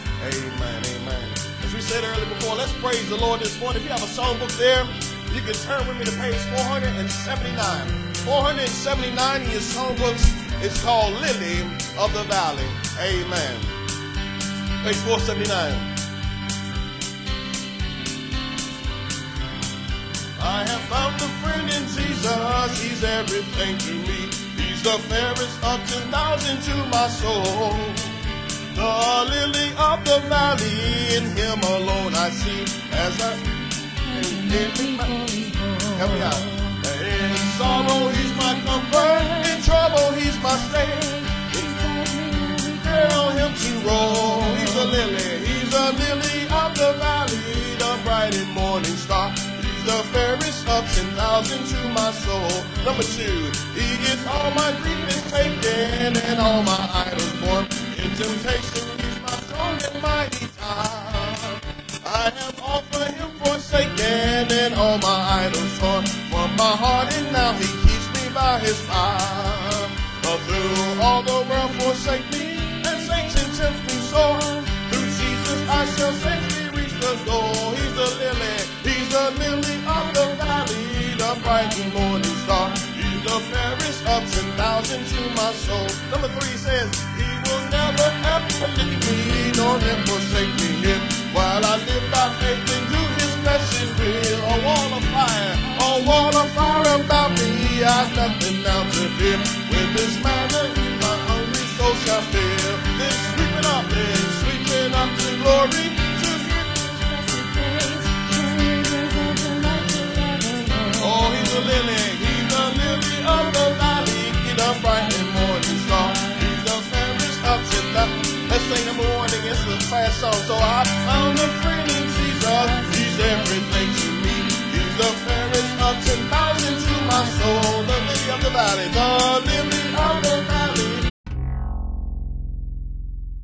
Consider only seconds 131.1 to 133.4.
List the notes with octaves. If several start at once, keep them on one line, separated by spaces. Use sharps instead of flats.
F1 C2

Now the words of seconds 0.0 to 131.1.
Amen. Amen. As we said earlier before, let's praise the Lord this morning. If you have a songbook there, you can turn with me to page 479. 479 in your songbooks is called Lily of the Valley. Amen. Page 479. I have found a friend in Jesus. He's everything to me. He's the fairest of 10,000 to my soul. The lily of the valley, in him alone I see as I. Help me out. In sorrow, he's my comfort. In trouble, he's my him to roll. He's a lily. He's a lily of the valley, the bright and morning star. He's the fairest of ten thousand to my soul. Number two, he gets all my grief is taken and all my idols born. In temptation, he's my strong and mighty tower. I have all my idols from my heart, and now he keeps me by his fire. But through all the world forsake me, and Satan tempts me sore. Through Jesus I shall safely reach the goal. He's the lily, he's the lily of the valley, the bright morning star. He's the fairest of ten thousand to my soul. Number three says, He will never ever leave me, nor forsake me here. While I live by faith and do His blessed will, a wall of fire, a wall of fire about me. I've nothing now to fear. With this manna, my soul shall fill. Then sweeping up, then sweeping up to glory. To Oh, he's a lily, he's a lily of the valley, the bright and morning star. He's the ten thousand. Let's number one against the song. So I found a friend in Jesus. He's everything The lily of the valley, the lily of the valley.